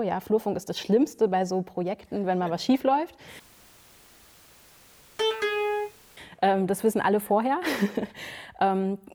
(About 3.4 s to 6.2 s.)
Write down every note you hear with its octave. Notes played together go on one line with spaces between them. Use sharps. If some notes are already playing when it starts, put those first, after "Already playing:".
A4
A3
G#4